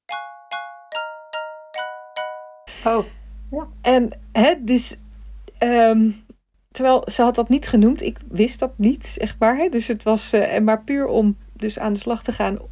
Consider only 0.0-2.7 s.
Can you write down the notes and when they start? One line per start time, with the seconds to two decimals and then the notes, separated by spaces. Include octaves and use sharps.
0.09 F5 G#5 C#6 F#6
0.51 F5 G#5 C#6 F#6
0.92 D#5 A#5 F6
1.33 D#5 A#5 F6
1.74 D#5 F#5 B5 F#6
2.16 D#5 F#5 B5 F#6